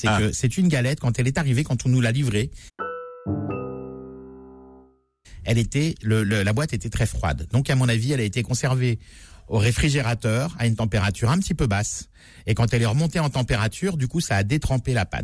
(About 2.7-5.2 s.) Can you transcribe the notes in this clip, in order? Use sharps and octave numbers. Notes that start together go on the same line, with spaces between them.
B4 E6 F#6
G#1 G#2 D3
C2 B4 D#6 E7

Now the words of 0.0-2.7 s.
C'est Ah. que c'est une galette quand elle est arrivée, quand on nous l'a livrée,